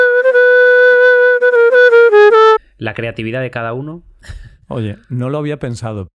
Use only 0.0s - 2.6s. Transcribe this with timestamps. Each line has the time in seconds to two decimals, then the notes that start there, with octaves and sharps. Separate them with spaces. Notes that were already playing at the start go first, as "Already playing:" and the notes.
Already playing: B4
0.23 C5
0.33 B4
1.41 B4
1.52 B4
1.55 A#4
1.71 C5
1.74 B4
1.91 A#4
2.11 G#4
2.31 A#4
2.34 A4